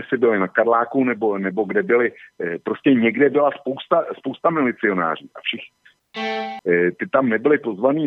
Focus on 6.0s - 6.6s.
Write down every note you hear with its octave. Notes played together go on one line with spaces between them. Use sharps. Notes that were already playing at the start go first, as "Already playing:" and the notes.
A3 G5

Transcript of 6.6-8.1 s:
ty tam nebyli pozvaní